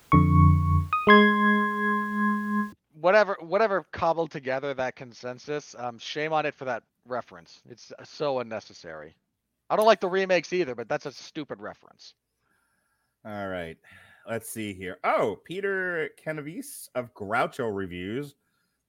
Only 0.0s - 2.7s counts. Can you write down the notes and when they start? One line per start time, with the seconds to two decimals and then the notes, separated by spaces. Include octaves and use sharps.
0.12 F2 D3 C#6
0.93 D#6
1.07 G#3 C6 G#6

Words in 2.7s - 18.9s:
whatever whatever cobbled together that consensus, um, shame on it for that reference. It's so unnecessary. I don't like the remakes either, but that's a stupid reference. All right. Let's see here. Oh, Peter Canavese of Groucho Reviews.